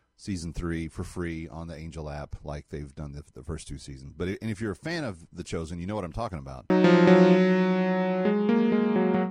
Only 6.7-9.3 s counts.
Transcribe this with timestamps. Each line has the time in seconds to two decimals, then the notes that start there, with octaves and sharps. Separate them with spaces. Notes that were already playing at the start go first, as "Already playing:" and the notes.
Already playing: F#3 D#4
6.84 F3
7.07 F#3
8.25 G#3
8.49 A#3
8.72 G#3
8.96 F#3
9.14 F#3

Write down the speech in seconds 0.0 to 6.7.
season three for free on the Angel app, like they've done the, the first two seasons. But and if you're a fan of The Chosen, you know what I'm talking about.